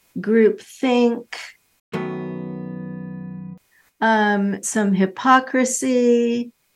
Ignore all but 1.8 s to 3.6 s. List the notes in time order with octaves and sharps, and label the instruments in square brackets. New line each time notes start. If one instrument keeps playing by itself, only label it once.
[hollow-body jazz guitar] F#2 D#3 F#3 A3 B3